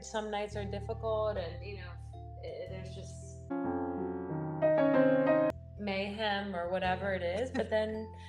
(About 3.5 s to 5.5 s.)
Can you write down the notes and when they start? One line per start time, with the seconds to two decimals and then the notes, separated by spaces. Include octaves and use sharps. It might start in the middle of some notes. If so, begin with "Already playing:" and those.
Already playing: F3 C#4
3.64 F2
3.97 F#3
4.29 D#3
4.62 D#4 D#5
4.78 C#4 C#5
4.93 D#3 C4 C5
5.26 C4 D#4 D#5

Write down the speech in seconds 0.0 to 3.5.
Some nights are difficult and, you know, it, there's just,